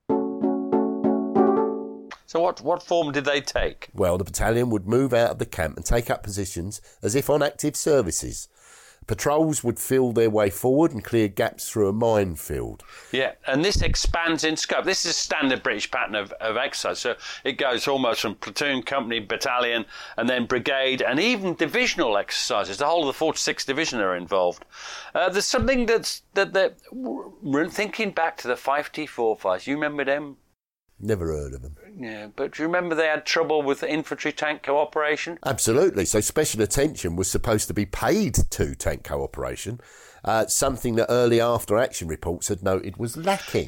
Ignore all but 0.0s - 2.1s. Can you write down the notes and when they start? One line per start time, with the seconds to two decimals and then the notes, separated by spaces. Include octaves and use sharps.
0.09 A3 C#4 F#4 A4
0.41 A3 C#4 F#4
0.72 A3 C#4 F#4 A4
1.04 A3 C#4 F#4
1.35 A3 C#4 F#4 G4
1.47 G4
1.57 A4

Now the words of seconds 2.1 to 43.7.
So, what, what form did they take? Well, the battalion would move out of the camp and take up positions as if on active services. Patrols would feel their way forward and clear gaps through a minefield. Yeah, and this expands in scope. This is a standard British pattern of, of exercise. So it goes almost from platoon, company, battalion, and then brigade, and even divisional exercises. The whole of the 46th Division are involved. Uh, there's something that's that, that thinking back to the 5T4 fights. You remember them? Never heard of them. Yeah, but do you remember they had trouble with infantry tank cooperation? Absolutely. So special attention was supposed to be paid to tank cooperation, uh, something that early after action reports had noted was lacking.